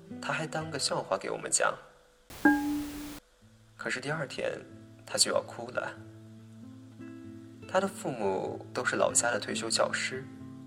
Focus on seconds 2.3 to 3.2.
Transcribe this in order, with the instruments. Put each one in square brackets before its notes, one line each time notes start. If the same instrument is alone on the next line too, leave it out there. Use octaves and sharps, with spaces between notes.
[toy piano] D4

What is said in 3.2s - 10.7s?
可是第二天，他就要哭了。他的父母都是老家的退休教师，